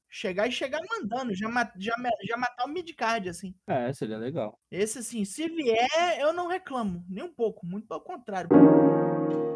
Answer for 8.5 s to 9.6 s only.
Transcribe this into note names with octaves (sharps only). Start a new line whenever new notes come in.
D#3 F3 A#3 C#4 D#4